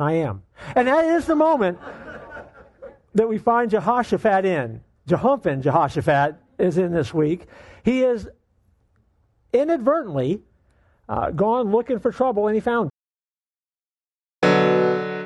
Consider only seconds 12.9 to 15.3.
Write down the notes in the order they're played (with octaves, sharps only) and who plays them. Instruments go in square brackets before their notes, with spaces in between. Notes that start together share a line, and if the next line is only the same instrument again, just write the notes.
[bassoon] B2 [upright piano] D3 F#3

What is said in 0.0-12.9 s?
I am. And that is the moment that we find Jehoshaphat in. Jehoshaphat, Jehoshaphat is in this week. He is inadvertently uh, gone looking for trouble and he found